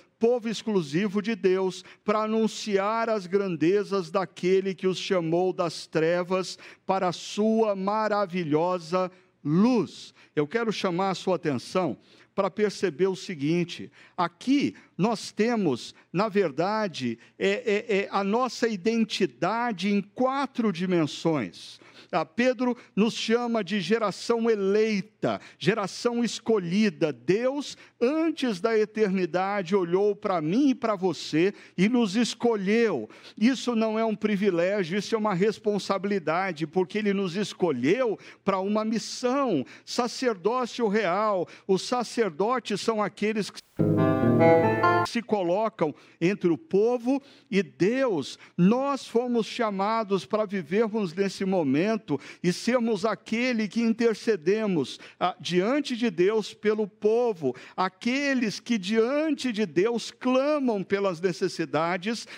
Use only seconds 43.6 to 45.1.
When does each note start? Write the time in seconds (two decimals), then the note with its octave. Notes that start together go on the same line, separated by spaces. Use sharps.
43.79 G#1 G#2 E3
43.95 C3
44.22 A#2 D#3
44.39 E3
44.63 A2 A4
44.83 F4